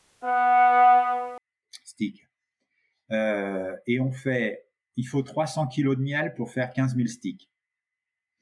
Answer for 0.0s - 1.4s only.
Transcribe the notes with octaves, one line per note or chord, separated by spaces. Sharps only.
B3 F#5